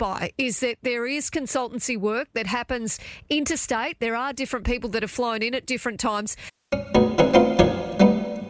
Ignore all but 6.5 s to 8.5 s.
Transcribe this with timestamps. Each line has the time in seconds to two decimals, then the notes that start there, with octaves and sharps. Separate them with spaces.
6.73 C#4
6.95 D2 B3 D#4 G#4
7.18 D3 E3 C4 C#4 D#4 G#4
7.34 A3 B3 C4 D#4 F4 C5
7.59 D#3 F3 D4 D#4 G4 C#5
8.00 G3 A3 B3 D#4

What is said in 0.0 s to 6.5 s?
by is that there is consultancy work that happens interstate. There are different people that have flown in at different times.